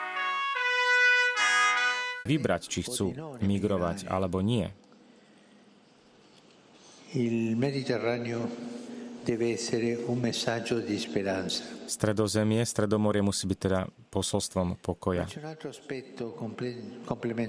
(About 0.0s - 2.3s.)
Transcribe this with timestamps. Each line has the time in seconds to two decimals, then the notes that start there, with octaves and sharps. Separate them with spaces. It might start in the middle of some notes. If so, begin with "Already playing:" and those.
Already playing: G#3 D#4 F#4
0.15 C#5
0.55 B4
1.36 G#3 B3 D#4 G#4
1.76 B4